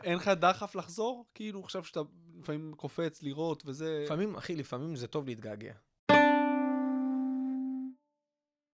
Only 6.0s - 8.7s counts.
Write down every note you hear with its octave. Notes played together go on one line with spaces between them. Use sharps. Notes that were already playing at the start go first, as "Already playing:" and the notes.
C4 D4 D5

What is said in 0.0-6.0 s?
אין לך דחף לחזור? כאילו עכשיו שאתה לפעמים קופץ לראות וזה... לפעמים, אחי, לפעמים זה טוב להתגעגע.